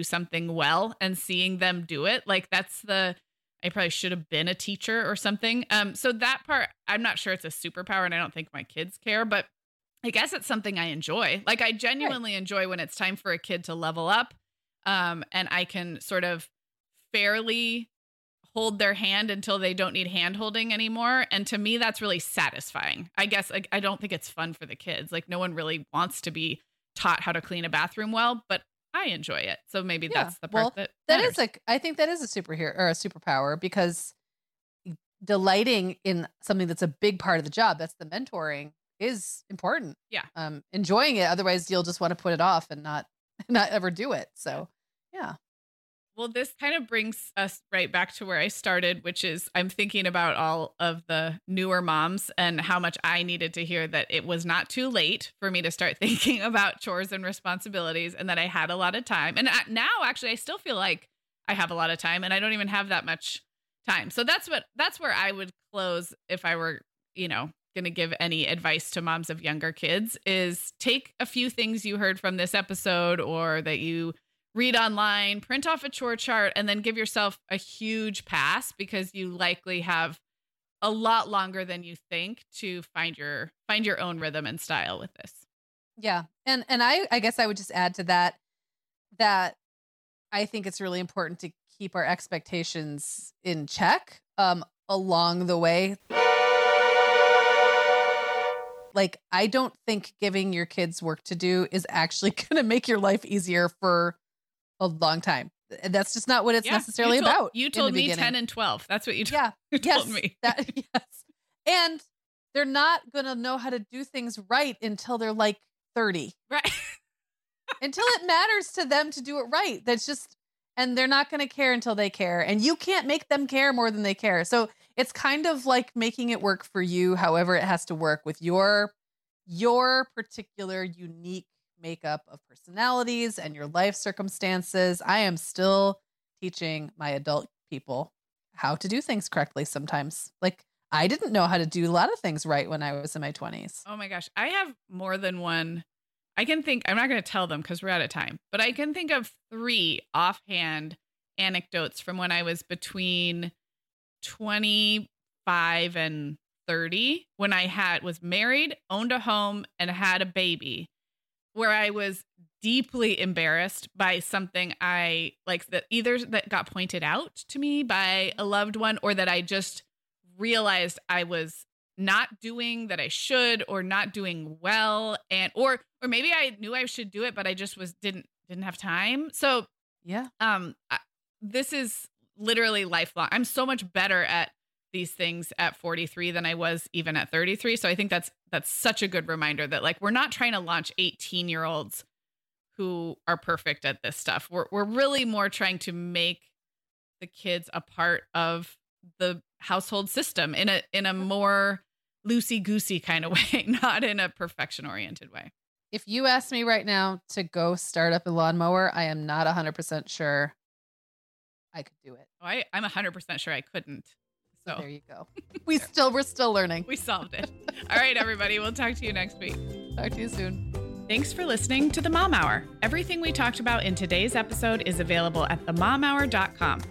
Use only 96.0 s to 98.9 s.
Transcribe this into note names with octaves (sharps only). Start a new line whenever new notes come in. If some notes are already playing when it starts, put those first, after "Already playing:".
A#4 B4 D5 F#5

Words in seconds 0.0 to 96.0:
something well and seeing them do it. Like that's the I probably should have been a teacher or something. Um so that part I'm not sure it's a superpower and I don't think my kids care, but I guess it's something I enjoy. Like I genuinely right. enjoy when it's time for a kid to level up um and I can sort of fairly hold their hand until they don't need hand holding anymore. And to me, that's really satisfying. I guess like, I don't think it's fun for the kids. Like, no one really wants to be taught how to clean a bathroom well, but I enjoy it. So maybe yeah. that's the part well, that that is like I think that is a superhero or a superpower because delighting in something that's a big part of the job, that's the mentoring, is important. Yeah. Um, enjoying it. Otherwise, you'll just want to put it off and not not ever do it. So. Well, this kind of brings us right back to where I started, which is I'm thinking about all of the newer moms and how much I needed to hear that it was not too late for me to start thinking about chores and responsibilities and that I had a lot of time. And now, actually, I still feel like I have a lot of time and I don't even have that much time. So that's what that's where I would close if I were, you know, going to give any advice to moms of younger kids is take a few things you heard from this episode or that you read online, print off a chore chart, and then give yourself a huge pass because you likely have a lot longer than you think to find your find your own rhythm and style with this. Yeah. And and I I guess I would just add to that that I think it's really important to keep our expectations in check um along the way.